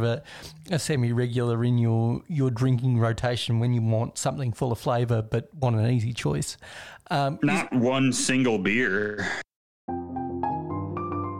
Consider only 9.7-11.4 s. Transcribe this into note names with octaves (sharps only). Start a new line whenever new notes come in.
F2 G5
C3
G5
F2
G#5
D#3
G2 C6
F3
D6
G2 D6
C6